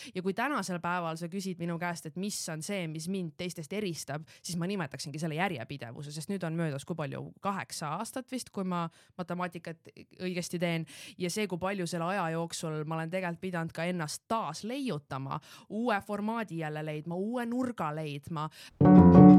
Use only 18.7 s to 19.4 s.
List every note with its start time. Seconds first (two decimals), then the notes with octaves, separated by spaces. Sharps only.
18.81 D3 F#3
18.98 F2
19.15 D3 F#3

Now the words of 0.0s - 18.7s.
ja kui tänasel päeval sa küsid minu käest, et mis on see, mis mind teistest eristab, siis ma nimetaksingi selle järjepidevuse, sest nüüd on möödas, kui palju, kaheksa aastat vist, kui ma matemaatikat õigesti teen. Ja see, kui palju selle aja jooksul ma olen tegelikult pidanud ka ennast taas leiutama, uue formaadi jälle leidma, uue nurga leidma,